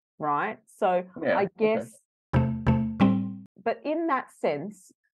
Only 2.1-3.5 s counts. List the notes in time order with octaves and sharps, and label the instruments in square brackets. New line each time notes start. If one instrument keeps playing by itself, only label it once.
[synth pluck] E2 C3 A3
E2 C3 A3
A2 G3 C4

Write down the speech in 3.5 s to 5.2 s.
but in that sense,